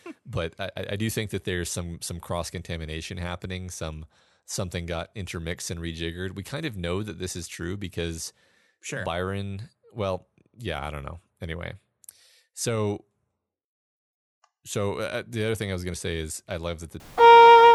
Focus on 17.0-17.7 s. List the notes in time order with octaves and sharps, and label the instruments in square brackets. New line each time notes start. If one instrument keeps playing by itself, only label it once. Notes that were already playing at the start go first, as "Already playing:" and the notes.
[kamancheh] A#4